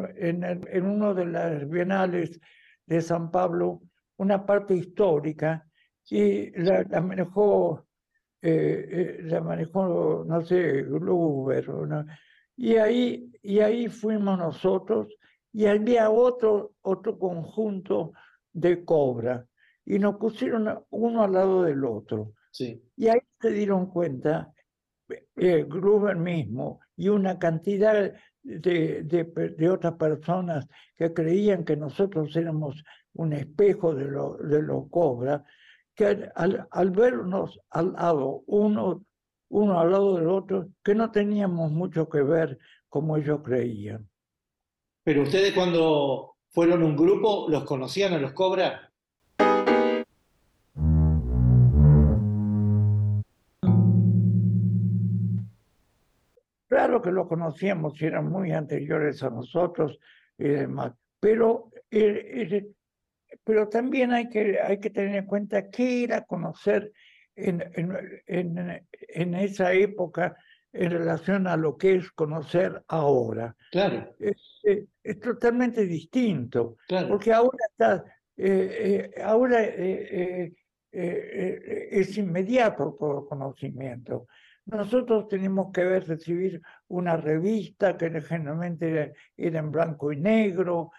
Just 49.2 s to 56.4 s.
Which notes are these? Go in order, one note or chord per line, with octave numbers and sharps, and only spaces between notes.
G3 B3 D#4 G#4 D#5
A#3 B3 D#4 G4 G#4
D#2
B1
D2
G#2
A2 F3 F#3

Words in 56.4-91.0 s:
Claro que lo conocíamos eran muy anteriores a nosotros y demás, pero, pero también hay que, hay que tener en cuenta qué era conocer en, en, en, en esa época en relación a lo que es conocer ahora. Claro, Es, eh, es totalmente distinto, claro. porque ahora está, eh, eh, ahora eh, es inmediato todo conocimiento. Nosotros tenemos que ver, recibir una revista que generalmente era, era en blanco y negro